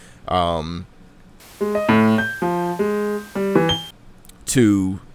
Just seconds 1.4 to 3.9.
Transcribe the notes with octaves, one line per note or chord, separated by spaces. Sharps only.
G#3
D#5
A2
G6
F3
G#3
G3
E3
G7